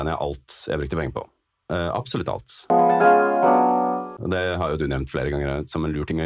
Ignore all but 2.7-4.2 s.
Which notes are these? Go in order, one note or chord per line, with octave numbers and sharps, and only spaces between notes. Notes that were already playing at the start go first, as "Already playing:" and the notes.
Already playing: F3 G#3 B3 F4 C#5
G#5 B5
F#5 A5
G#3 C#4 F4 F5 G#5
F#3 B3 D4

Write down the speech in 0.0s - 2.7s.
jeg ned alt jeg brukte penger på. Absolutt alt.